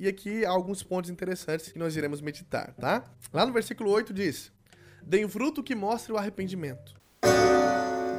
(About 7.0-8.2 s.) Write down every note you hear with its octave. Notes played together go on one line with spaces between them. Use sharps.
F2 F#3 D4 D5 C#6 D#6